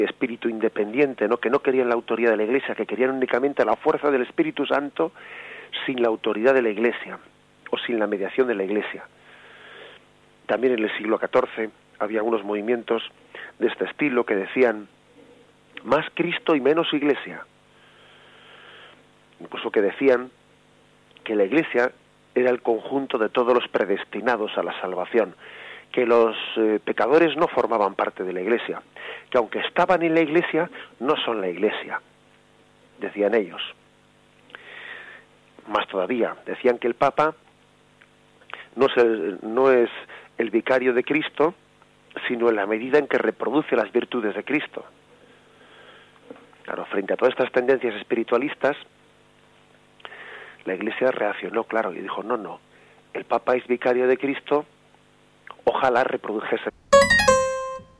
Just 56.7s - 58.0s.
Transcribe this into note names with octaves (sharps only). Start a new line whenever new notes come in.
C#5
B5
A#5
G#5
C5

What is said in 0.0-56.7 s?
de espíritu independiente, ¿no? que no querían la autoridad de la iglesia, que querían únicamente la fuerza del Espíritu Santo sin la autoridad de la iglesia o sin la mediación de la iglesia. También en el siglo XIV había algunos movimientos de este estilo que decían más Cristo y menos Iglesia. Incluso que decían que la Iglesia era el conjunto de todos los predestinados a la salvación, que los eh, pecadores no formaban parte de la Iglesia, que aunque estaban en la Iglesia, no son la Iglesia, decían ellos. Más todavía, decían que el Papa no es el, no es el vicario de Cristo, sino en la medida en que reproduce las virtudes de Cristo. Claro, frente a todas estas tendencias espiritualistas, la Iglesia reaccionó, claro, y dijo, no, no, el Papa es vicario de Cristo, ojalá reprodujese